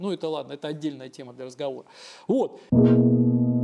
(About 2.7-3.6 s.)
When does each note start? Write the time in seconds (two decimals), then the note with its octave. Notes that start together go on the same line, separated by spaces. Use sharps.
2.72 B2 A#3 E4 G#4